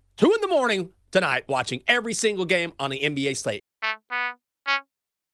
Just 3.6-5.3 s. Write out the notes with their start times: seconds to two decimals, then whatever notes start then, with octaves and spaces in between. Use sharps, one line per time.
3.83 A3
4.11 B3
4.67 C#4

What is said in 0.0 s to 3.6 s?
two in the morning tonight watching every single game on the NBA slate.